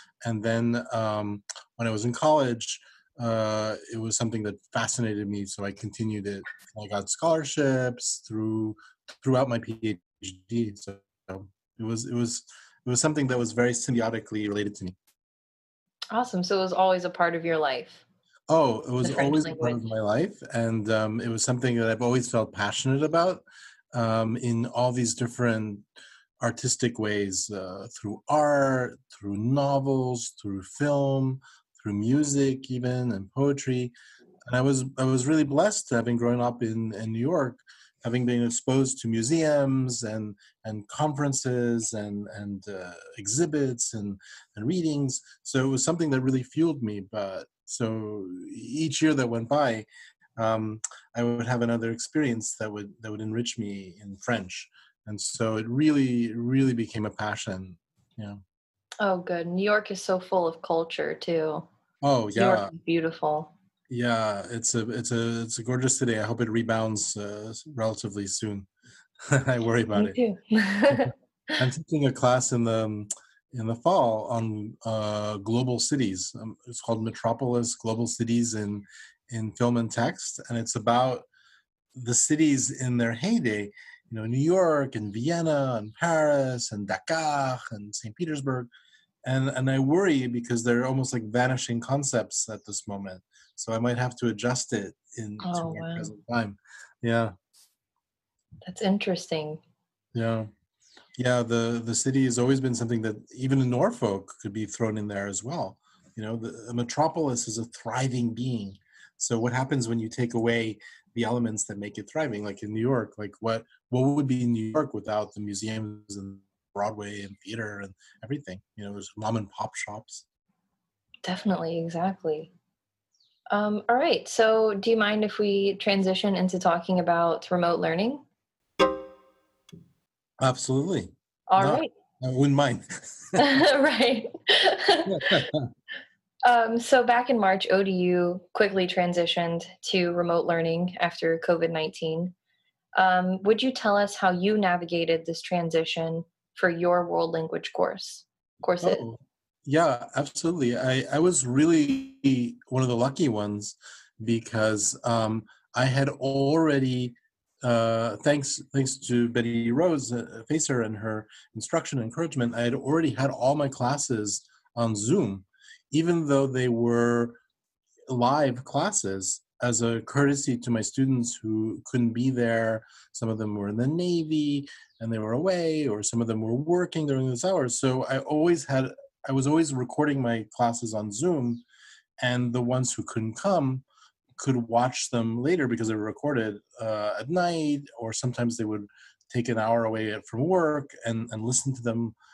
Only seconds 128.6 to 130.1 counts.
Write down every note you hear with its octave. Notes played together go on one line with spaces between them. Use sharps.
D#4 G4 C5 D#5 E5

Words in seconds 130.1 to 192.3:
Absolutely. All no, right. I wouldn't mind. right. um, so, back in March, ODU quickly transitioned to remote learning after COVID 19. Um, would you tell us how you navigated this transition for your world language course? Course oh, yeah, absolutely. I, I was really one of the lucky ones because um, I had already, uh, thanks thanks to Betty Rose uh, Facer and her instruction and encouragement, I had already had all my classes on Zoom, even though they were live classes as a courtesy to my students who couldn't be there. Some of them were in the Navy and they were away, or some of them were working during those hours. So I always had, I was always recording my classes on Zoom, and the ones who couldn't come could watch them later because they were recorded uh, at night, or sometimes they would take an hour away from work and, and listen to them